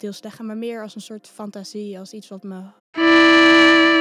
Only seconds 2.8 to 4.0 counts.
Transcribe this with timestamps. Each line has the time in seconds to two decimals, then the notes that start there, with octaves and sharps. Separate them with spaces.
2.98 E4 D5